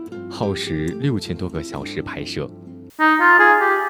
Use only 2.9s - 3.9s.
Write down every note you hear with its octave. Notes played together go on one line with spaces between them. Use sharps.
D#4
F4
G#4
G4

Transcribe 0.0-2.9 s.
耗时六千多个小时拍摄，